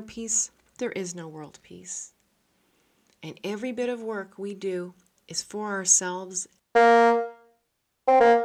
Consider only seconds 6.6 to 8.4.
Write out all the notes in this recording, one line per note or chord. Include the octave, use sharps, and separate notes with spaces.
A#3
C4
A#3